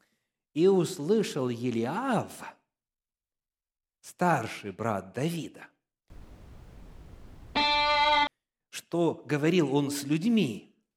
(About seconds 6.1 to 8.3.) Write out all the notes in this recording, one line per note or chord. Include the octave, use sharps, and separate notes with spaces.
D4